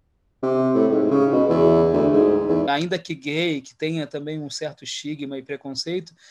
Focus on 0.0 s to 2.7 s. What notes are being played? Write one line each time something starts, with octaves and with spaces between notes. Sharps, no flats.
C3
A2
G#2
C#3
B2
E2
D2
G#2
E2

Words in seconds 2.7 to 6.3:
Ainda que gay, que tenha também um certo estigma e preconceito,